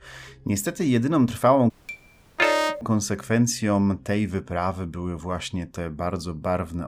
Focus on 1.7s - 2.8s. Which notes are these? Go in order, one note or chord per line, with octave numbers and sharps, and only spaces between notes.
D7
D#4 F4 A4 C#5 D5 C7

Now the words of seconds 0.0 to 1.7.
Niestety jedyną trwałą